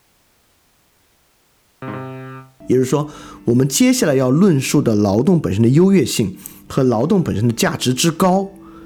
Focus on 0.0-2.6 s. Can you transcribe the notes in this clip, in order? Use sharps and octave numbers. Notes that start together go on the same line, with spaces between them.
C3
G#2
C3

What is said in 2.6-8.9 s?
也就是说，我们接下来要论述的劳动本身的优越性和劳动本身的价值之高。